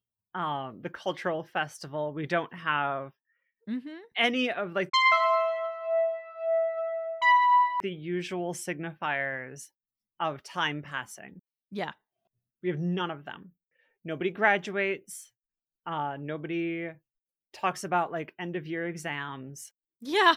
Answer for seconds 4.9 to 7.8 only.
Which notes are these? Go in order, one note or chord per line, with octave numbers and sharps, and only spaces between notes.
C6
E5
B5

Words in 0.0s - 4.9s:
um the cultural festival. We don't have Mm-hmm. any of like